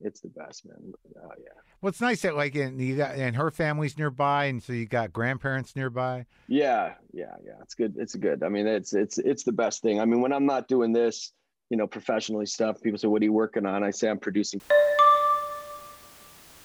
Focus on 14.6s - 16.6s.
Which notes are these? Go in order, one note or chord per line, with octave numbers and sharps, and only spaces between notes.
D5
D6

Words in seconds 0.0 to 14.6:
It's the best, man. Oh yeah, Well, it's nice that like in, you got and her family's nearby, and so you got grandparents nearby. yeah, yeah, yeah. It's good. It's good. I mean, it's it's it's the best thing. I mean, when I'm not doing this, you know, professionally stuff, people say, "What are you working on?" I say, "I'm producing